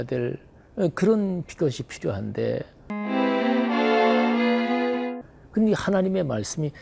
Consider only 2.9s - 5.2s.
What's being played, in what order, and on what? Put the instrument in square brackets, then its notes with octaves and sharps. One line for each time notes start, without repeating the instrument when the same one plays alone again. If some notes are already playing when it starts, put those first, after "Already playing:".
Already playing: [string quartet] G#3
[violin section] C4 E4 G4 B4
[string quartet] A#3
[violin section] D4 F#4 A4 C5 F5
[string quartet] A#3
[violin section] F4 G#4 B4
[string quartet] B3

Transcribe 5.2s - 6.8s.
근데 하나님의 말씀이